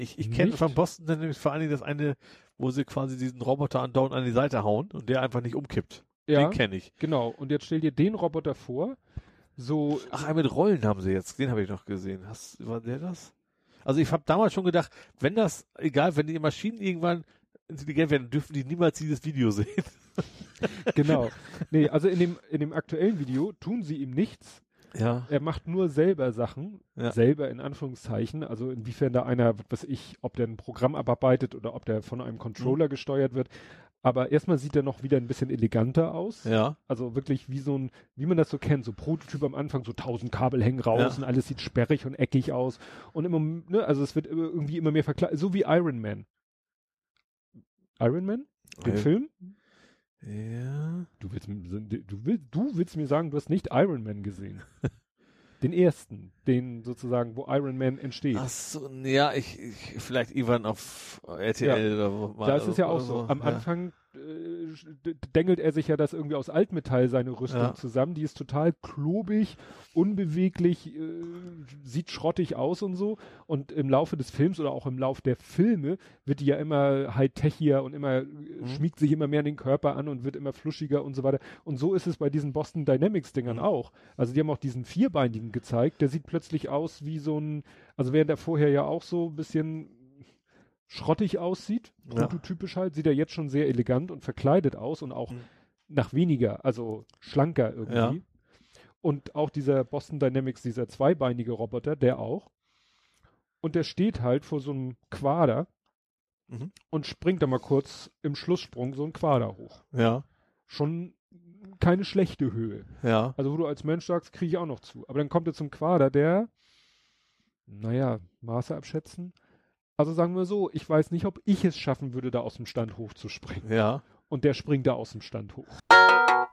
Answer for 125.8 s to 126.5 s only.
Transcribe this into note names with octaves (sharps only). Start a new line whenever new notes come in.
F#3 A#4
B3
B2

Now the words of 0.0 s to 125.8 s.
Ich, ich kenne von Boston nämlich vor allen Dingen das eine, wo sie quasi diesen Roboter andauernd an die Seite hauen und der einfach nicht umkippt. Ja, den kenne ich. Genau. Und jetzt stell dir den Roboter vor. So. Ach, mit Rollen haben sie jetzt. Den habe ich noch gesehen. Hast, war der das? Also ich habe damals schon gedacht, wenn das, egal, wenn die Maschinen irgendwann intelligent werden, dürfen die niemals dieses Video sehen. genau. Nee, also in dem, in dem aktuellen Video tun sie ihm nichts, ja. Er macht nur selber Sachen, ja. selber in Anführungszeichen, also inwiefern da einer, was ich, ob der ein Programm abarbeitet oder ob der von einem Controller mhm. gesteuert wird. Aber erstmal sieht er noch wieder ein bisschen eleganter aus. Ja. Also wirklich wie so ein, wie man das so kennt, so Prototyp am Anfang, so tausend Kabel hängen raus ja. und alles sieht sperrig und eckig aus. Und immer, ne, also es wird irgendwie immer mehr verkleidet, so wie Iron Man. Iron Man? Den ja. Film? Ja. Du willst, du, willst, du willst mir sagen, du hast nicht Iron Man gesehen. den ersten, den sozusagen, wo Iron Man entsteht. Ach so, ja, ich, ich vielleicht Ivan auf RTL ja. oder wo mal. Da ist es ja auch so. Am ja. Anfang äh, dengelt er sich ja das irgendwie aus Altmetall seine Rüstung ja. zusammen. Die ist total klobig, unbeweglich, äh, sieht schrottig aus und so. Und im Laufe des Films oder auch im Lauf der Filme wird die ja immer high-techier und immer mhm. schmiegt sich immer mehr an den Körper an und wird immer fluschiger und so weiter. Und so ist es bei diesen Boston Dynamics Dingern mhm. auch. Also die haben auch diesen vierbeinigen gezeigt. Der sieht plötzlich aus wie so ein, also während er vorher ja auch so ein bisschen schrottig aussieht, ja. prototypisch halt, sieht er jetzt schon sehr elegant und verkleidet aus und auch mhm. nach weniger, also schlanker irgendwie. Ja. Und auch dieser Boston Dynamics, dieser zweibeinige Roboter, der auch. Und der steht halt vor so einem Quader mhm. und springt da mal kurz im Schlusssprung so ein Quader hoch. Ja. Schon keine schlechte Höhe. Ja. Also wo du als Mensch sagst, kriege ich auch noch zu. Aber dann kommt er zum Quader, der, naja, Maße abschätzen, also sagen wir so, ich weiß nicht, ob ich es schaffen würde, da aus dem Stand hochzuspringen. Ja. Und der springt da aus dem Stand hoch.